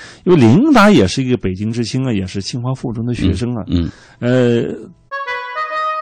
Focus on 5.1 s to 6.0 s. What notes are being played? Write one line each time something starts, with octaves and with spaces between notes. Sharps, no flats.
C#5
B4
D#5
D#5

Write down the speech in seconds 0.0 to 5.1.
因为琳达也是一个北京之星啊，也是清华附中的学生啊，嗯呃，